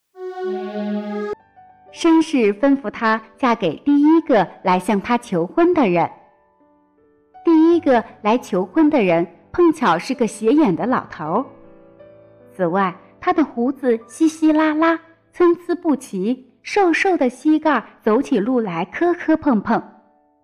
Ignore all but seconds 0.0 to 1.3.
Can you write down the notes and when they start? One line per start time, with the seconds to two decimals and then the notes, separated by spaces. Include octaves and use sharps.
0.13 F#4
0.42 G#3
0.91 G#4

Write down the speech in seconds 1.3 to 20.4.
绅士吩咐她嫁给第一个来向她求婚的人。第一个来求婚的人碰巧是个斜眼的老头。此外，他的胡子稀稀拉拉，参差不齐，瘦瘦的膝盖走起路来磕磕碰碰。